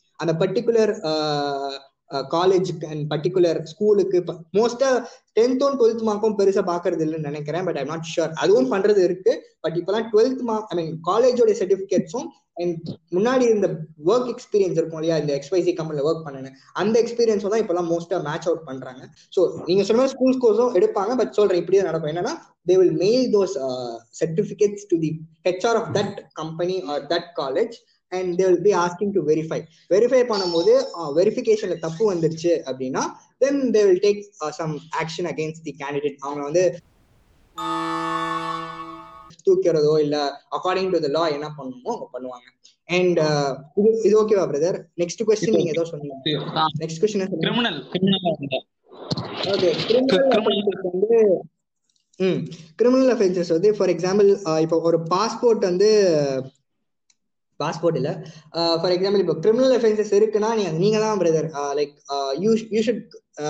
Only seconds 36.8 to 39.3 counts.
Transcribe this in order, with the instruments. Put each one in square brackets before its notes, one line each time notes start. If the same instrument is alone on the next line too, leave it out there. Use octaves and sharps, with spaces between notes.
[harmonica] E3 A5 [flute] C#6 [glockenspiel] D#6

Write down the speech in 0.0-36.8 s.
அந்த பர்டிகுலர் காலேஜுக்கு அண்ட் பர்டிகுலர் ஸ்கூலுக்கு மோஸ்டா டென்த்தும் டுவெல்த் மார்க்கும் பெருசா பாக்குறது இல்லைன்னு நினைக்கிறேன் பட் ஐம் நாட் ஷுர் அதுவும் பண்றது இருக்கு பட் இப்பெல்லாம் டுவெல்த் மார்க் ஐ மீன் காலேஜோட சர்டிபிகேட்ஸும் அண்ட் முன்னாடி இருந்த ஒர்க் எக்ஸ்பீரியன்ஸ் இருக்கும் இல்லையா இந்த எக்ஸ்பைசி கம்பெனில ஒர்க் பண்ணனு அந்த எக்ஸ்பீரியன்ஸும் தான் இப்பெல்லாம் மோஸ்டா மேட்ச் அவுட் பண்றாங்க. ஸோ நீங்க சொன்ன ஸ்கூல் கோர்ஸும் எடுப்பாங்க பட் சொல்றேன் இப்படியே நடக்கும். என்னன்னா they will mail those certificates to the HR of that company or that college and they will be asking to verify verify பண்ணும்போது வெரிஃபிகேஷன்ல தப்பு வந்துருச்சு அப்படின்னா then they will take some action against the candidate அவங்க வந்து